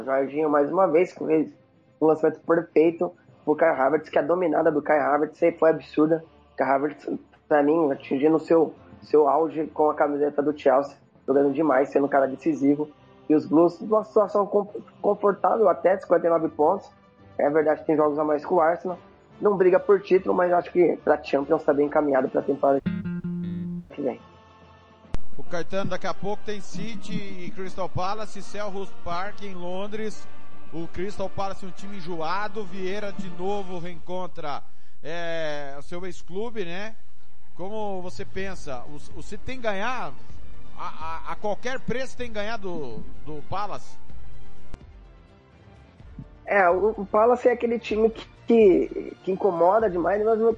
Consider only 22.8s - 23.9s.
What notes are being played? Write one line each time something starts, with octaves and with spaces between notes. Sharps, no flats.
G2 F3 G#3
F3
F3
G2